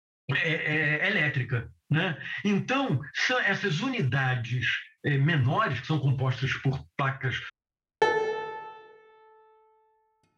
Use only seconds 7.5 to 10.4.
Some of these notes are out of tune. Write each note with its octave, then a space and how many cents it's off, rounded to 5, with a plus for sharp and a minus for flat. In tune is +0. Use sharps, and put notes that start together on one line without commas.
A4 -10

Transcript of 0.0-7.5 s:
é, é, elétrica. Né? Então, são essas unidades é, menores, que são compostas por placas